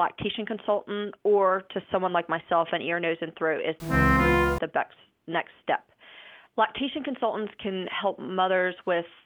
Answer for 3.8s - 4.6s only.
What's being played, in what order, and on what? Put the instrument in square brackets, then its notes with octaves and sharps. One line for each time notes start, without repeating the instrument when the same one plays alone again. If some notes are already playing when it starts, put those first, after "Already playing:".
Already playing: [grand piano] E3
[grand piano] C#2 [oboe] C4
[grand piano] B3 [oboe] F4